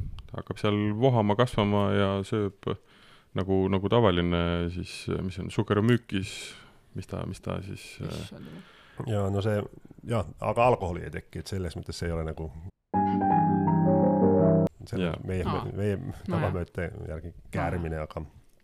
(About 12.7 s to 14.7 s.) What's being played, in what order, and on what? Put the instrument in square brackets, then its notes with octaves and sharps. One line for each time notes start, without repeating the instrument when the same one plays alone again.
[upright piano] G2 G#5
G2
G5
E3 G#5
G2
E3 A#5
G2 C#5
G2 C5
G2 A#4
C#5
E3 E5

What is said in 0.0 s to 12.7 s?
ta hakkab seal vohama, kasvama ja sööb nagu, nagu tavaline siis, mis on sukeromüükis, mis ta, mis ta siis Issand ja no see jah, aga alkoholi ei teki, et selles mõttes see ei ole nagu